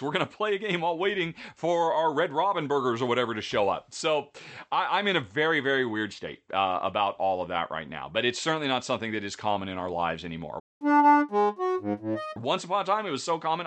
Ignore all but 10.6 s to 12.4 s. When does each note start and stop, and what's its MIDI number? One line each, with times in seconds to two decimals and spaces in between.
10.84 11.01 62
11.01 11.21 62
11.31 11.49 56
11.59 11.75 66
11.80 11.93 44
12.00 12.14 45
12.15 12.32 75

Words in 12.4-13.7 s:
Once upon a time, it was so common.